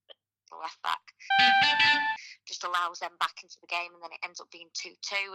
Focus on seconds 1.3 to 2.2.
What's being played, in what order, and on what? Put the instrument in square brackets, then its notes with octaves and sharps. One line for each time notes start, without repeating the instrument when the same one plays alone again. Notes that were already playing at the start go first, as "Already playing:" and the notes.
Already playing: [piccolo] G5
[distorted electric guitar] B3
[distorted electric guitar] D4 [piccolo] A5
[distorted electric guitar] E4
D4